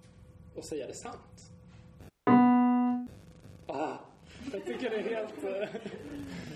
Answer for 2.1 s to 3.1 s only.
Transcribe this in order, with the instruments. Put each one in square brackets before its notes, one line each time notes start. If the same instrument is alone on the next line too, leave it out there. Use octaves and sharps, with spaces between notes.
[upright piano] B3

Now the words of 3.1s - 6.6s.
Ah, jag tycker det är helt... Eh,